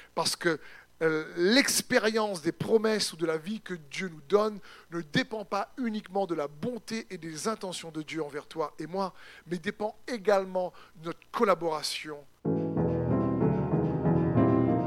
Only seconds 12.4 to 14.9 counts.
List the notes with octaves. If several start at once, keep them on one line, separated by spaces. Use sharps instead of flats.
G#2 E3 A3 C#4 F#4
E1 E2 B2 G#3
B2 G3 C4 E4
D2 C#3 F#3 A3 C#4
E2 C3 D#3 G#3
F#1 E2 B2
A#2 G3 C4 E4 G4
C3 F3 A#3 D#4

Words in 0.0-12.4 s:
Parce que l'expérience des promesses ou de la vie que Dieu nous donne ne dépend pas uniquement de la bonté et des intentions de Dieu envers toi et moi, mais dépend également de notre collaboration